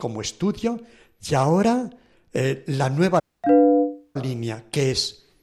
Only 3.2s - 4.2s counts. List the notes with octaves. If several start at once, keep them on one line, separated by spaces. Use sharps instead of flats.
D4 B4 F5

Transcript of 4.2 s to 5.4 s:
línea que es